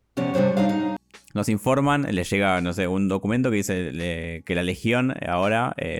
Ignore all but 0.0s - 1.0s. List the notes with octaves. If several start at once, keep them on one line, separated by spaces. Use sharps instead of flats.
F2 C3 B3 C#4 D4
C3 G3 D4 C5 C#5
D4 D#4 D#5 F5
D#4